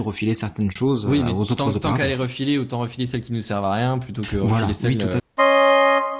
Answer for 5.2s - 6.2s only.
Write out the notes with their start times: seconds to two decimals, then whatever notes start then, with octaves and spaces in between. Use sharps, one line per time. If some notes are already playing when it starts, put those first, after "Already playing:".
5.38 C#4 D#5 C6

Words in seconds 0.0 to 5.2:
de refiler certaines choses Oui, euh, mais aux autres tant, tant qu'à les refiler, autant refiler celles qui nous servent à rien plutôt que Voilà, refiler celles oui, tout à